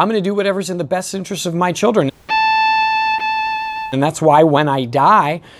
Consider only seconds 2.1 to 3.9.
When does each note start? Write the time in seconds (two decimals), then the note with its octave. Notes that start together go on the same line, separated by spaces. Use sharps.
2.29 A5
3.21 A5